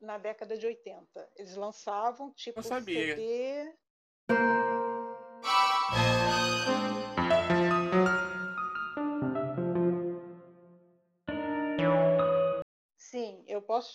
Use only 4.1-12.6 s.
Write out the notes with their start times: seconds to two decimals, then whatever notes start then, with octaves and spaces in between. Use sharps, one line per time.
4.29 A#3 C5
5.45 G5 B5 C#6 D6 E6
5.92 A#1 A#2 C5 D#5 A5 G#6
6.28 D#6 F#6 G6
6.64 G#3 C4 D4
7.17 F2
7.30 E5
7.50 F3
7.71 D#6
7.92 F#3
8.06 F6
8.58 D#6
8.75 F6
8.97 D4
9.22 C3
9.35 E5
9.58 F3
9.75 F3
11.29 D4 D#4 A#4
11.78 E3 C#5
12.19 D#6 F#6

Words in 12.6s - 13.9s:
Sim, eu posso